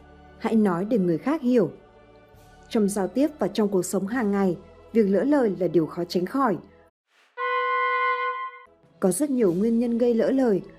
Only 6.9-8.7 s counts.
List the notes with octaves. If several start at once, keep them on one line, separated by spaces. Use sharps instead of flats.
B4 C6